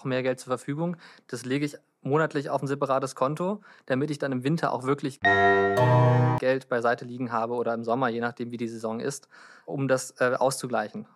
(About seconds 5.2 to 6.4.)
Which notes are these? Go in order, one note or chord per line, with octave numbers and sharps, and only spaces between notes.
G2 F5 A#6
B2 D#3 D#5 A5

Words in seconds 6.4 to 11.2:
Geld beiseite liegen habe oder im Sommer, je nachdem wie die Saison ist, um das äh, auszugleichen.